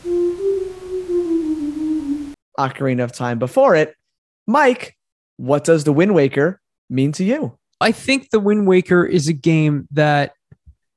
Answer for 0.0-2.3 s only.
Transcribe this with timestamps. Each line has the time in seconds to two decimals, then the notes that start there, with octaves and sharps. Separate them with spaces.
0.04 F4
0.38 G4
0.55 F#4
1.07 F4
1.24 E4
1.41 D#4
1.58 D4
1.75 D#4
2.00 C#4
2.09 D4